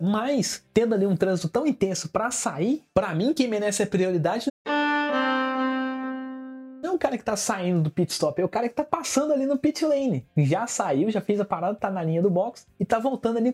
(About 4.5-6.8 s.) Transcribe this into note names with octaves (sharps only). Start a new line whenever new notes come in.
D4
C4
C4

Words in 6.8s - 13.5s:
não é o cara que tá saindo do pit stop, é o cara que tá passando ali no pit lane. Já saiu, já fez a parada, tá na linha do box e tá voltando ali